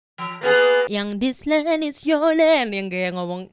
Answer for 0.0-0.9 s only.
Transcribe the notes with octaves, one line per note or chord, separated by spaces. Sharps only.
F3
A#3 B3 G#4